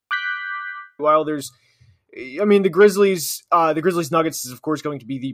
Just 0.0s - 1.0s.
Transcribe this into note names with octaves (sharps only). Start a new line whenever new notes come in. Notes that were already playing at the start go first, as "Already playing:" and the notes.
D6 F#6 G6 B6